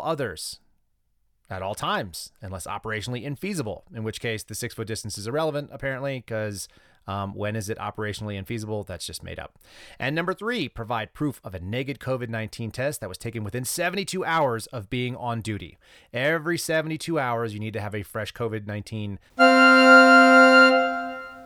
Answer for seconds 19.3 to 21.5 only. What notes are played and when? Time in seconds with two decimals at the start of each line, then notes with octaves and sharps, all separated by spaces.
19.39 C4 F5 F6